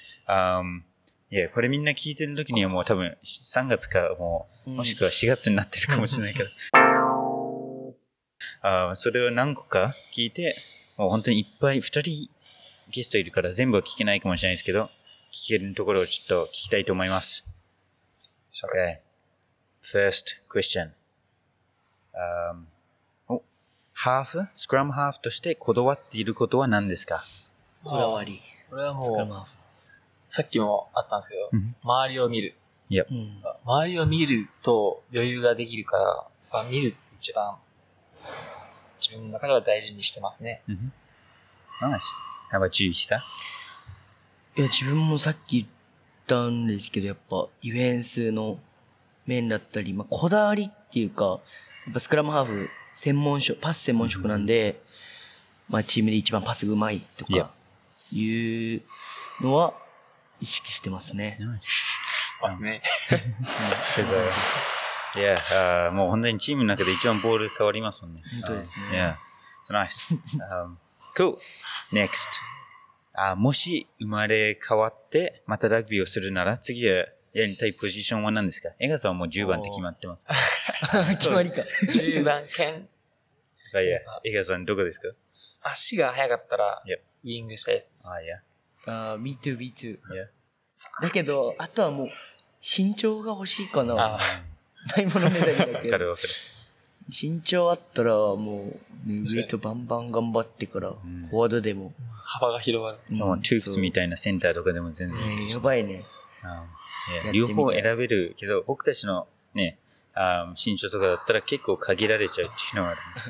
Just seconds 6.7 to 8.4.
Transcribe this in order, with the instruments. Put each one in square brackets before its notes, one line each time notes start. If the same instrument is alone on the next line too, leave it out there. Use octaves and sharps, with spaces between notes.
[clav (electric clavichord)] C3 D#3 A#3 C4 A4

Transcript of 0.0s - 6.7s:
um, いや、これみんな聞いてる時にはもう多分3月かもう、うんもしくは4月になってるかもしれないけど、